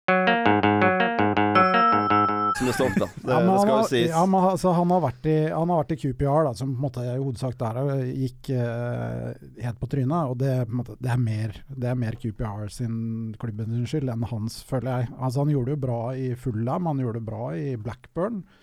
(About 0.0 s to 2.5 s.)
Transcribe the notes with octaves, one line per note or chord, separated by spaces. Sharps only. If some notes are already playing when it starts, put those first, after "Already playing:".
F#3
A#3
G#2
G#2
F#3
A#3
G#2
G#2
F#3 E6
A#3
G#2
G#2
G#2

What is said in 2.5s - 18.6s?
som det står, da. Det, Ja, det skal jo sies. ja, men, altså, han, har vært i, han har vært i QPR, da, som på en måte i hovedsak der gikk øh, helt på trynet. Og det, måte, det, er mer, det er mer QPR sin klubben sin skyld enn hans, føler jeg. Altså, han gjorde det bra i Fulham, han gjorde det bra i Blackburn.